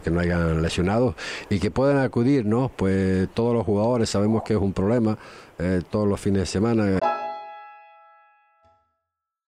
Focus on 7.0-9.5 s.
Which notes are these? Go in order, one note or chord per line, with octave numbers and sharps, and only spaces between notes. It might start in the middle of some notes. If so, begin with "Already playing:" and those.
E5 G#5 E6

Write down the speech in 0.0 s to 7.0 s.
que no hayan lesionados y que puedan acudir, ¿no? Pues todos los jugadores sabemos que es un problema, eh, todos los fines de semana,